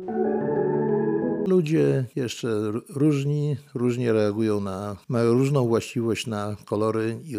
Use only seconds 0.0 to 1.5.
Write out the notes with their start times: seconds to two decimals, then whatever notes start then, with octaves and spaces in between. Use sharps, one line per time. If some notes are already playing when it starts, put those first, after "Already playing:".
Already playing: F#3
0.08 A3 F#4
0.24 D4 G#4
0.41 D3 A4
0.56 F#3 G#4
0.68 A4
0.73 A3
0.78 A4
0.89 E4 G#4
1.06 E3
1.22 G#3 B3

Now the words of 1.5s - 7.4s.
ludzie jeszcze różni, różnie reagują na mają różną właściwość na kolory i